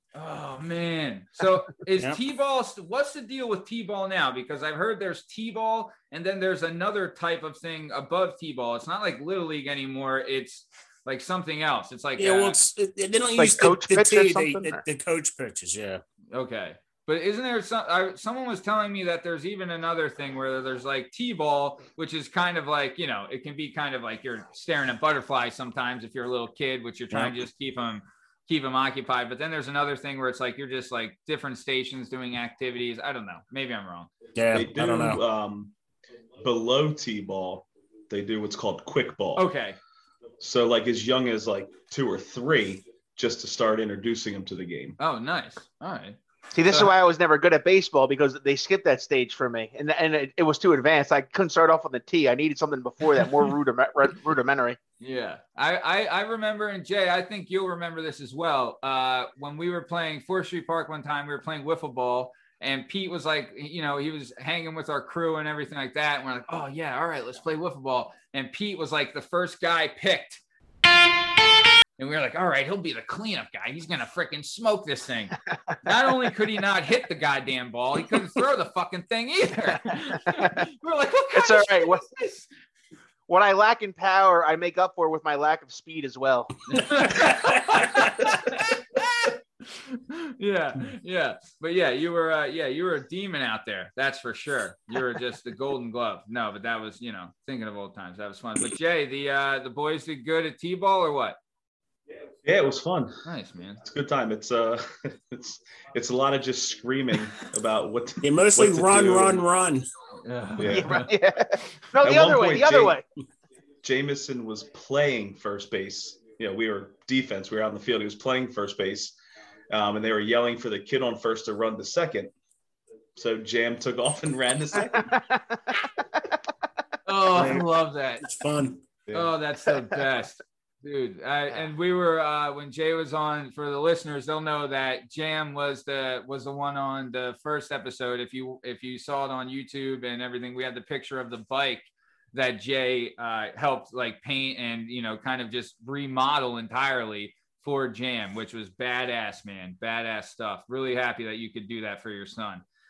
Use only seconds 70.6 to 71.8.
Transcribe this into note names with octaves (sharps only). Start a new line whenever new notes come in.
F4
A4
A#4